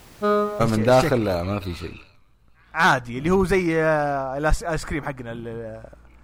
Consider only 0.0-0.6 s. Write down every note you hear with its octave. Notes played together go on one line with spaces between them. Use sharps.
G#3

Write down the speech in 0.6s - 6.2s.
من داخل لا ما في شيء. عادي اللي هو زي آه، ال ice cream حقنا ال-